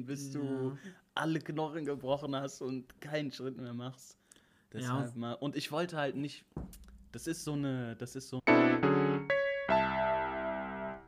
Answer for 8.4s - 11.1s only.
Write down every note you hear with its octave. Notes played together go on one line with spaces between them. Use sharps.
B2 C4 D4 E4 A4 C#7
D3 F#3 C#4 G#4
C#5 G#6 B6
C2 E5 A5